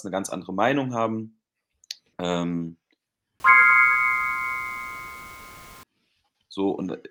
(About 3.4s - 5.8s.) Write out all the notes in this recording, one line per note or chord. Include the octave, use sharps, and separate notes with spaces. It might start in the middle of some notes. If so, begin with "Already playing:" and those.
C6 D#6 F6 G#6 C7 C#7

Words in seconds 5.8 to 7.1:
so und